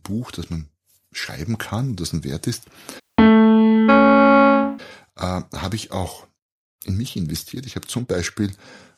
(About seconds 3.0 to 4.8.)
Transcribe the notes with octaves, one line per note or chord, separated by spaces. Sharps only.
A3
C#4